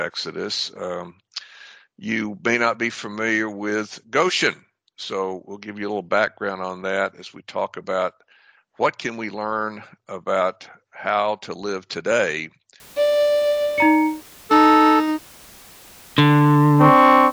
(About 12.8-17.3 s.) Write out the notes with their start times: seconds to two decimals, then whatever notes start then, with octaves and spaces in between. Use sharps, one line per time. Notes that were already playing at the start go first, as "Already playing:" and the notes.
12.97 D5
13.78 D#4 A#5 C#7
14.51 D#4 A4
16.18 D3
16.80 C4 D4 C#6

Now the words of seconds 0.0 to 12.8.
Exodus, um, you may not be familiar with Goshen. So we'll give you a little background on that as we talk about what can we learn about how to live today